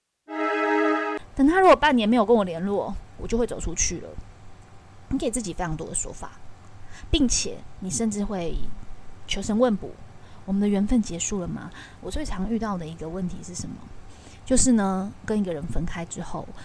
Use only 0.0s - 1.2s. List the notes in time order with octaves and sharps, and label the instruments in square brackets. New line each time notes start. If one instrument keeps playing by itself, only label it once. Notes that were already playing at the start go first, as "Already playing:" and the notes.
[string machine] D#4 G#4 E5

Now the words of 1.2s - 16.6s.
等他如果半年没有跟我联络，我就会走出去了。你给自己非常多的说法，并且你甚至会求神问卜：我们的缘分结束了吗？我最常遇到的一个问题是什么？就是呢，跟一个人分开之后，